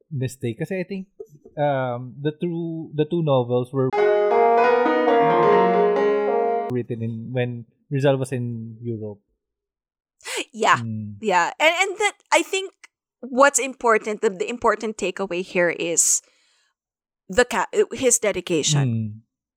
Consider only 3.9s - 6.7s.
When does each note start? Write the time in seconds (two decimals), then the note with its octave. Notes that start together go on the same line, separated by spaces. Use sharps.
3.93 G#4
3.97 G#3 F#4
4.31 A#3 G#4
4.57 B4
4.64 B3 A#4
4.85 B3 D#4
5.08 A#3 C#4
5.20 D#3
5.30 F3
5.43 G#3
5.52 F#3
5.73 G#3
5.96 G#3 C#4
6.28 A#3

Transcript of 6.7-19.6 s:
written in when Rizal was in Europe. Yeah, Mm. yeah. And and that I think what's important, the, the important takeaway here is the ca- his dedication. Mm.